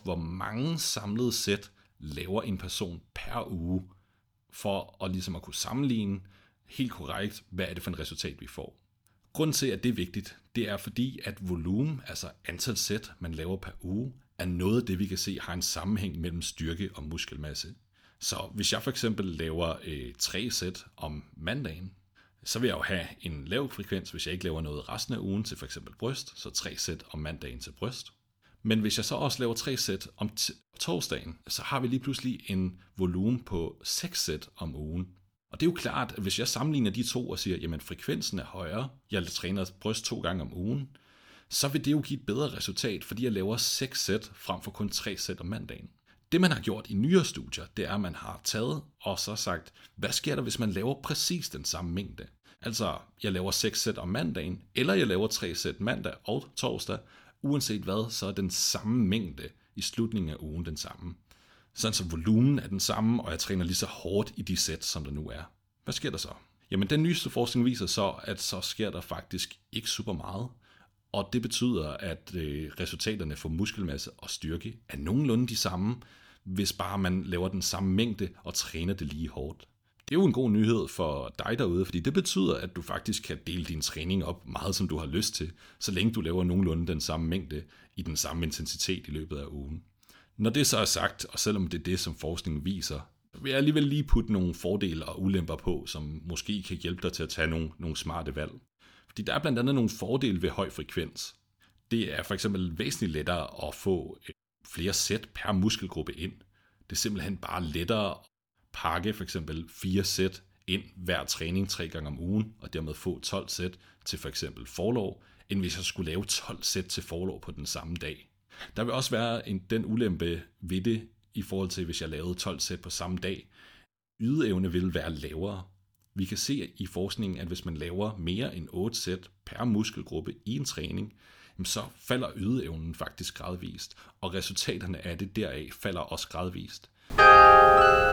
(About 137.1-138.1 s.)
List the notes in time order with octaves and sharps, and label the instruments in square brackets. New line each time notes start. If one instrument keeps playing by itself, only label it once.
[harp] G4 G#4 C5 D#5 F5 G5
E6 F#6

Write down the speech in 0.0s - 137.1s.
hvor mange samlede sæt laver en person per uge, for at ligesom at kunne sammenligne helt korrekt, hvad er det for et resultat, vi får. Grunden til, at det er vigtigt, det er fordi, at volumen, altså antal sæt, man laver per uge, er noget af det, vi kan se har en sammenhæng mellem styrke og muskelmasse. Så hvis jeg for eksempel laver øh, tre sæt om mandagen, så vil jeg jo have en lav frekvens, hvis jeg ikke laver noget resten af ugen til for eksempel bryst, så tre sæt om mandagen til bryst. Men hvis jeg så også laver tre sæt om torsdagen, så har vi lige pludselig en volumen på seks sæt om ugen. Og det er jo klart, at hvis jeg sammenligner de to og siger, jamen frekvensen er højere, jeg træner bryst to gange om ugen, så vil det jo give et bedre resultat, fordi jeg laver seks sæt frem for kun tre sæt om mandagen. Det man har gjort i nyere studier, det er, at man har taget og så sagt, hvad sker der, hvis man laver præcis den samme mængde? Altså, jeg laver seks sæt om mandagen, eller jeg laver tre sæt mandag og torsdag, uanset hvad, så er den samme mængde i slutningen af ugen den samme. Sådan så volumen er den samme, og jeg træner lige så hårdt i de sæt, som der nu er. Hvad sker der så? Jamen den nyeste forskning viser så, at så sker der faktisk ikke super meget. Og det betyder, at øh, resultaterne for muskelmasse og styrke er nogenlunde de samme, hvis bare man laver den samme mængde og træner det lige hårdt. Det er jo en god nyhed for dig derude, fordi det betyder, at du faktisk kan dele din træning op meget, som du har lyst til, så længe du laver nogenlunde den samme mængde i den samme intensitet i løbet af ugen. Når det så er sagt, og selvom det er det, som forskningen viser, vil jeg alligevel lige putte nogle fordele og ulemper på, som måske kan hjælpe dig til at tage nogle, nogle smarte valg. Fordi der er blandt andet nogle fordele ved høj frekvens. Det er for eksempel væsentligt lettere at få øh, flere sæt per muskelgruppe ind. Det er simpelthen bare lettere pakke for eksempel fire sæt ind hver træning tre gange om ugen, og dermed få 12 sæt til for eksempel forlov, end hvis jeg skulle lave 12 sæt til forlov på den samme dag. Der vil også være en, den ulempe ved det, i forhold til hvis jeg lavede 12 sæt på samme dag. Ydeevne vil være lavere. Vi kan se i forskningen, at hvis man laver mere end 8 sæt per muskelgruppe i en træning, så falder ydeevnen faktisk gradvist, og resultaterne af det deraf falder også gradvist.